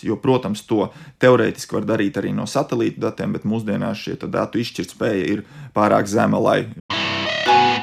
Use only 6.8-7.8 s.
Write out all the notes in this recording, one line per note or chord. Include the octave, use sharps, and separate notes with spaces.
G2 E4
D#5 E5
A2 B3 F#4 G#5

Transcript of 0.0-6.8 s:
Jo, protams, to teorētiski var darīt arī no satelīta datiem, bet mūsdienās šie datu izšķirtspēja ir pārāk zema, lai